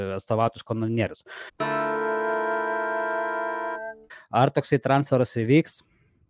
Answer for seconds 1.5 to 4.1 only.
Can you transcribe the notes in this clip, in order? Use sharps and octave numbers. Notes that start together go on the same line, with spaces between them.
D3 A3 E4 F4 A#4 E5 A5 G6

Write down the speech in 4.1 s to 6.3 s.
Ar toksai transferas įvyks?